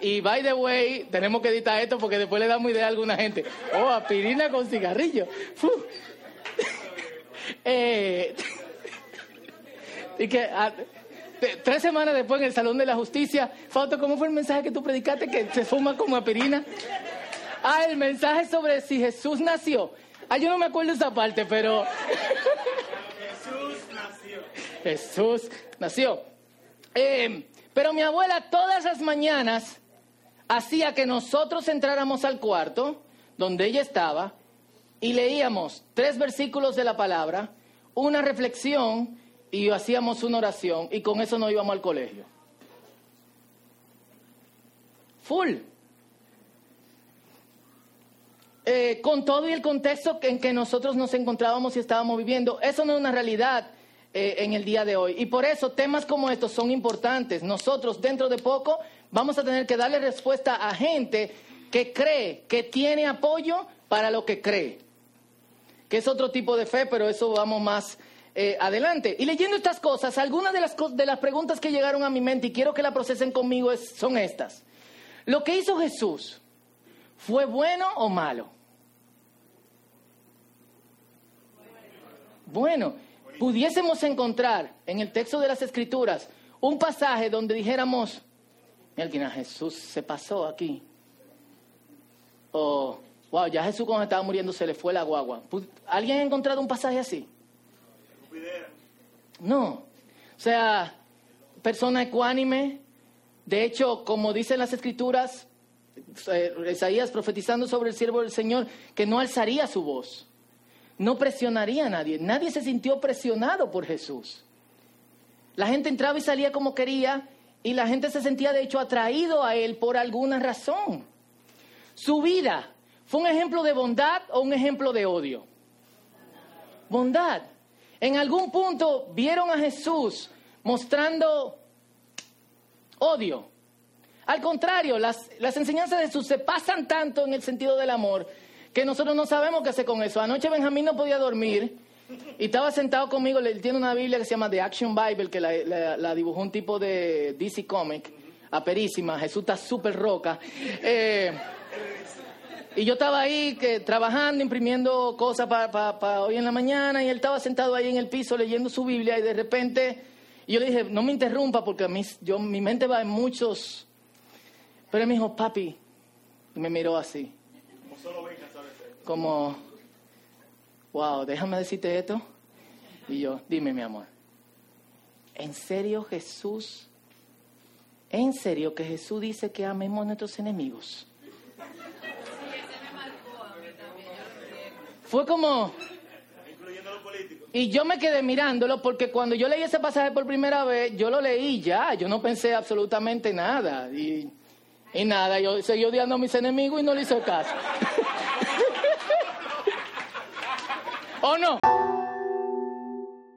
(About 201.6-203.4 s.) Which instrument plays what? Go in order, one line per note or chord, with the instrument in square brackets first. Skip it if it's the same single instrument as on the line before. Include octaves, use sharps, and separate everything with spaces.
[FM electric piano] B3 F#4 G4 [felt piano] A5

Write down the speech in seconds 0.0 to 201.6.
Y by the way, tenemos que editar esto porque después le damos idea a alguna gente. Oh, aspirina con cigarrillo. eh, y que ah, tres semanas después en el Salón de la Justicia, Foto, ¿cómo fue el mensaje que tú predicaste que se fuma como aspirina? Ah, el mensaje sobre si Jesús nació. Ah, yo no me acuerdo esa parte, pero... Jesús nació. Jesús nació. Eh, pero mi abuela todas las mañanas hacía que nosotros entráramos al cuarto donde ella estaba y leíamos tres versículos de la palabra, una reflexión y hacíamos una oración y con eso nos íbamos al colegio. Full. Eh, con todo y el contexto en que nosotros nos encontrábamos y estábamos viviendo. Eso no es una realidad eh, en el día de hoy. Y por eso temas como estos son importantes. Nosotros dentro de poco vamos a tener que darle respuesta a gente que cree, que tiene apoyo para lo que cree. Que es otro tipo de fe, pero eso vamos más eh, adelante. Y leyendo estas cosas, algunas de las, de las preguntas que llegaron a mi mente y quiero que la procesen conmigo son estas. ¿Lo que hizo Jesús fue bueno o malo? Bueno, pudiésemos encontrar en el texto de las Escrituras un pasaje donde dijéramos, mira, Jesús se pasó aquí. O, wow, ya Jesús cuando estaba muriendo se le fue la guagua. ¿Alguien ha encontrado un pasaje así? No. O sea, persona ecuánime. De hecho, como dicen las escrituras, eh, Isaías profetizando sobre el siervo del Señor, que no alzaría su voz no presionaría a nadie. Nadie se sintió presionado por Jesús. La gente entraba y salía como quería y la gente se sentía de hecho atraído a él por alguna razón. Su vida fue un ejemplo de bondad o un ejemplo de odio. Bondad. En algún punto vieron a Jesús mostrando odio. Al contrario, las, las enseñanzas de Jesús se pasan tanto en el sentido del amor que nosotros no sabemos qué hacer con eso. Anoche Benjamín no podía dormir y estaba sentado conmigo, él tiene una Biblia que se llama The Action Bible, que la, dibujó un tipo de DC Comic, aperísima, Jesús está súper roca. Eh, y yo estaba ahí que, trabajando, imprimiendo cosas para hoy en la mañana, y él estaba sentado ahí en el piso leyendo su Biblia, y de repente yo le dije, no me interrumpa porque mí, yo, mi mente va en muchos... Pero él me dijo, papi, y me miró así. Como solo Como, wow, déjame decirte esto. Y yo, dime mi amor, ¿en serio Jesús? ¿En serio que Jesús dice que amemos a nuestros enemigos? Fue como... Y yo me quedé mirándolo porque cuando yo leí ese pasaje por primera vez, yo lo leí ya, yo no pensé absolutamente nada. Y, y nada, yo seguí odiando a mis enemigos y no le hizo caso. ¿O no?